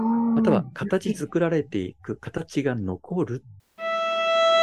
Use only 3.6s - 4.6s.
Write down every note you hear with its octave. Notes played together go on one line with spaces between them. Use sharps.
E5